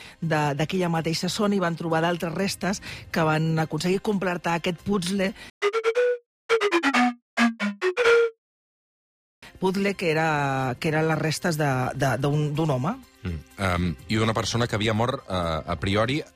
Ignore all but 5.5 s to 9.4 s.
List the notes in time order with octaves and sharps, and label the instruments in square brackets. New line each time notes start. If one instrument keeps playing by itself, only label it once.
[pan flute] G#4
A#4
A#4
B4
A#4
G#4
F4
C#4
B3
A#3
G#3
F#4
B4
A#4